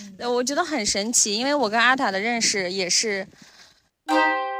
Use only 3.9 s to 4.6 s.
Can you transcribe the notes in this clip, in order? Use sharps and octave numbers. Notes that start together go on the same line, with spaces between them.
D#4 G4 C5 G5